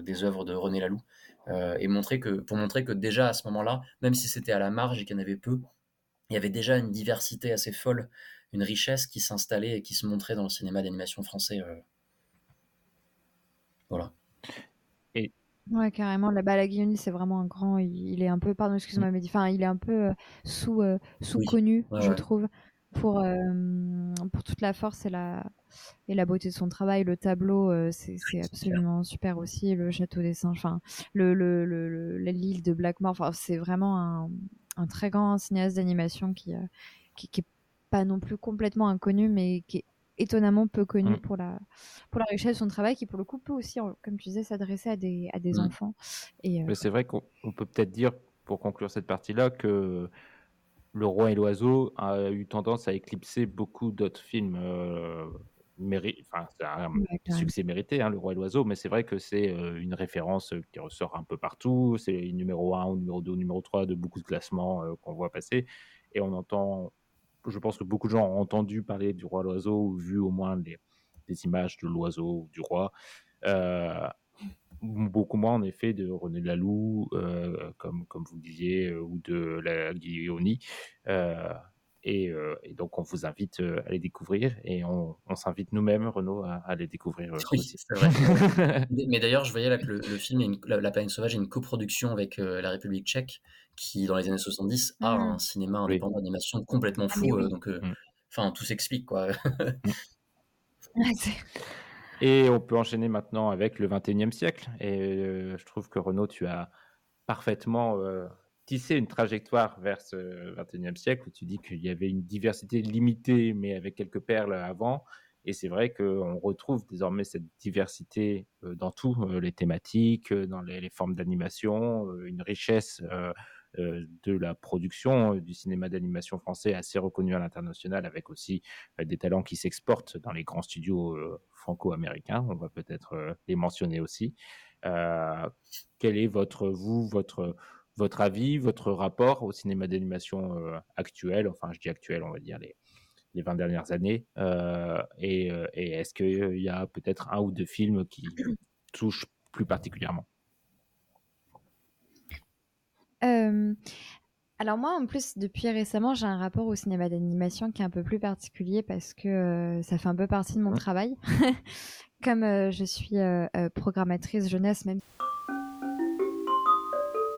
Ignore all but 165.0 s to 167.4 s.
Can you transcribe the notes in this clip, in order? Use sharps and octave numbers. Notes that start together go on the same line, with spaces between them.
D6
C#4
C#4
E4
G4
C6
D#6
D5
A4